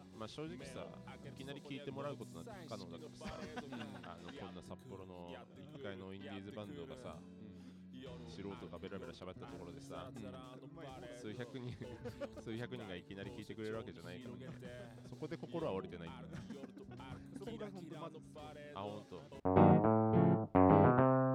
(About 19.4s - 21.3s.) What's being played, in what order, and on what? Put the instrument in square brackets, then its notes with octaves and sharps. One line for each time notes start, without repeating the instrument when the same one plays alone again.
[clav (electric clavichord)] F#2
[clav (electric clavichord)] G2 [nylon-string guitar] D#3 F#3 A#3 D#4 F#4
[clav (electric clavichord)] G#2
A2
[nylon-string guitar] C#3 F3 A3
[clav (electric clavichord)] F#2
[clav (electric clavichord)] G2 [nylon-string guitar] D#3 G#3 C4 E4
[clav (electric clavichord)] B2
C3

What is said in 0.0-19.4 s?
まあ正直さい？きなり聴い？てもらうことなんて不可能だからさ あのこんな札幌の1階のインディーズバンドがさ 素人がベラベラ喋ったところでさうまい数百人数百人がいきなり聴いてくれるわけじゃないからね。そこで心は折れてないんだそこが本当まずあ本当。